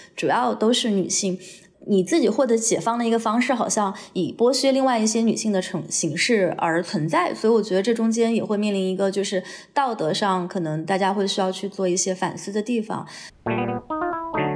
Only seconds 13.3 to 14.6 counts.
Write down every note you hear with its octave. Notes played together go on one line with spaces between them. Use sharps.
A#2 G3 A3
B3
B3
D#4
F4
E4
D3 F#3 A3 D#4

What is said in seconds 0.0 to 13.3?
主要都是女性。你自己获得解放的一个方式，好像以剥削另外一些女性的成形式而存在，所以我觉得这中间也会面临一个就是道德上可能大家会需要去做一些反思的地方。